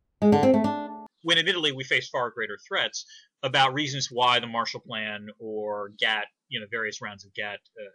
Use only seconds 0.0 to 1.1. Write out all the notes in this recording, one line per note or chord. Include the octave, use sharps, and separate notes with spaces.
G#3
D3
C4
A3
D4